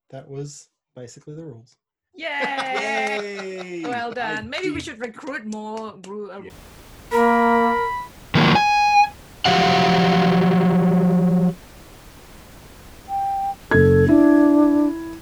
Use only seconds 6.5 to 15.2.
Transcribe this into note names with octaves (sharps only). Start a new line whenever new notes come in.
A#3 A#4 B5
D#3 F3 F#3 A#3
G#5
F3 F#3 G4 F5 F#5
G5
F#1 A4 G#6
D4 E4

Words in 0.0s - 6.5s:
That was basically the rules. Yay! Yay! Well I done. Maybe we should recruit more ru- uh, Yeah.